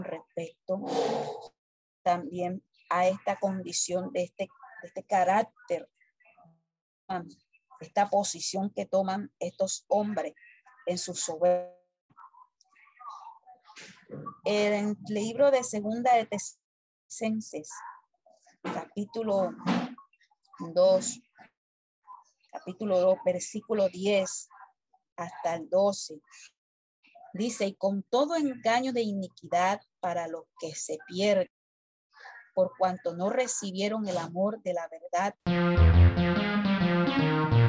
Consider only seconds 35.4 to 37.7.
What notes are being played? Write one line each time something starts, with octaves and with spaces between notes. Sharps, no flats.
F3
E2
F2
F3
G#3
G3
F3
C#4
D#3
A#2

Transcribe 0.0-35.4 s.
respecto también a esta condición de este, este carácter, esta posición que toman estos hombres en su soberbia. En el libro de Segunda de Tesenses, capítulo 2, capítulo 2, versículo 10 hasta el 12, dice, y con todo engaño de iniquidad para los que se pierden por cuanto no recibieron el amor de la verdad